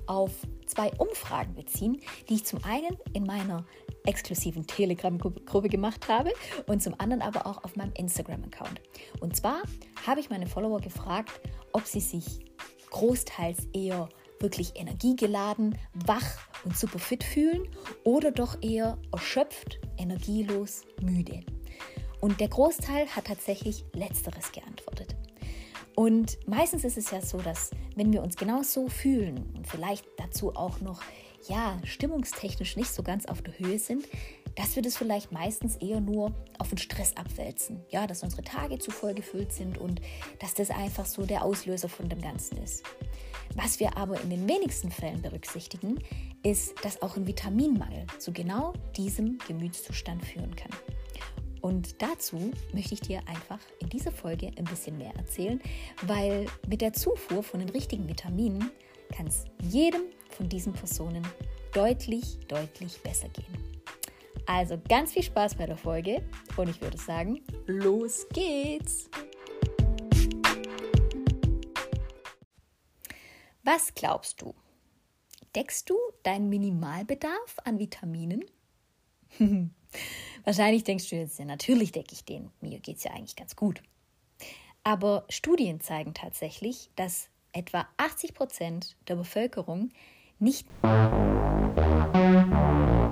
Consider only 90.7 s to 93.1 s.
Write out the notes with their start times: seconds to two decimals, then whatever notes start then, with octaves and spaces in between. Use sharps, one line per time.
90.84 A2
91.12 G#1
91.77 D#2
92.14 F#3
92.52 D2
92.86 A#1